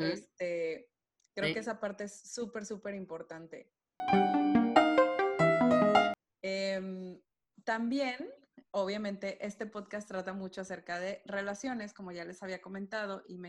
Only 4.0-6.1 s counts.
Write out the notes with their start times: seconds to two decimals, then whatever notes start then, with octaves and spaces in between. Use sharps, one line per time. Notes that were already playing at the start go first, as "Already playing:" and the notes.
Already playing: F#5
4.08 G5
4.13 G3 F#5
4.34 D4
4.55 A#3
4.76 D#4 F5
4.98 C5
5.19 G4
5.39 E3 E5
5.61 B3
5.71 D#5
5.82 G#3
5.95 F5